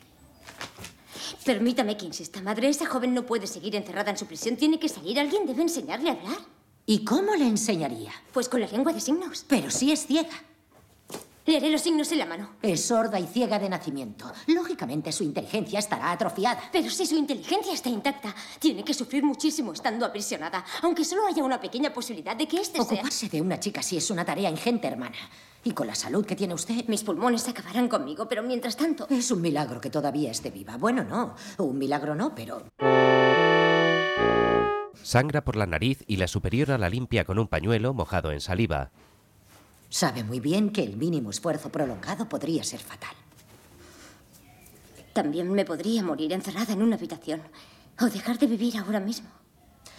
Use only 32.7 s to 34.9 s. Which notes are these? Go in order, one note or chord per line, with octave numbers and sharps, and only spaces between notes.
C3 F#4 A4 D5
E3
A#1 G#4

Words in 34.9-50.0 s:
Sangra por la nariz y la superiora la limpia con un pañuelo mojado en saliva. Sabe muy bien que el mínimo esfuerzo prolongado podría ser fatal. También me podría morir encerrada en una habitación. O dejar de vivir ahora mismo.